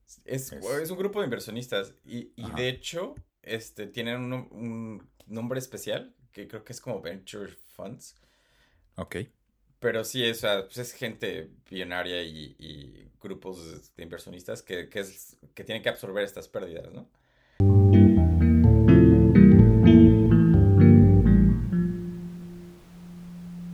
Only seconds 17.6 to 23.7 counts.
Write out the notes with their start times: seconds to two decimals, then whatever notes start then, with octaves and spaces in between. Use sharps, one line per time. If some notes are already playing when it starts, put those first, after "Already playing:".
Already playing: G2
17.69 A2
17.93 G3 A#3 E4
18.17 E2
18.40 E3 A#3
18.64 D2 A2
18.88 C3 F3 C4 E4
19.12 D2
19.35 C3 E3 G3 A#3
19.52 G2
19.59 G1 A2
19.83 F2 E3 A#3 E4
20.06 A1
20.30 A2 E3
20.54 D2 G2
20.77 D3 F3 A#3
21.01 A1
21.25 A2 E3 G3
21.49 A#2
21.72 F3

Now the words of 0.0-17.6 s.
Es, es... un grupo de inversionistas y, y de hecho este, tienen un, nombre especial que creo que es como Venture Funds. Ok. Pero sí, o sea, pues es gente billonaria y, y grupos de inversionistas que, que, es, que tienen que absorber estas pérdidas, ¿no?